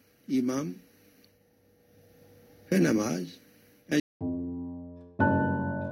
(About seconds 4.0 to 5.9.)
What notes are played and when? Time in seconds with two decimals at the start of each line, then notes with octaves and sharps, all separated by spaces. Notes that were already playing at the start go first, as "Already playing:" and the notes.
4.21 F2
5.19 F#1 G2 A5 F#6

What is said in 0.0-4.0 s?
imam, fait namaz. Un